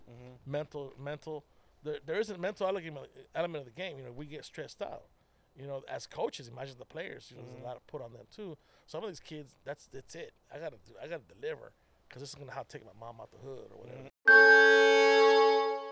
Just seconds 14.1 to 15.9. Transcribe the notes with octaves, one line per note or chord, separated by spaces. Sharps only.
C#4 A4 G6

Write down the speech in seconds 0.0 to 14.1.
Mm-hmm. Mental, mental. There, there isn't mental element, element of the game. You know, we get stressed out. You know, as coaches, imagine the players. You know, Mhm. there's a lot of put on them too. Some of these kids, that's that's it. I gotta do, I gotta deliver because this is gonna how to take my mom out the hood or whatever the